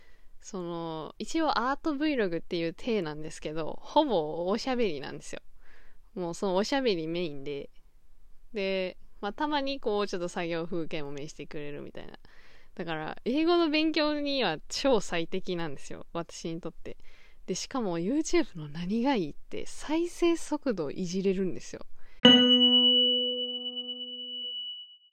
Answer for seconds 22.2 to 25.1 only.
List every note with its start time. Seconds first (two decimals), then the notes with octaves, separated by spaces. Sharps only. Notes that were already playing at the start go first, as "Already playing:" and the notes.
22.25 B3 F#7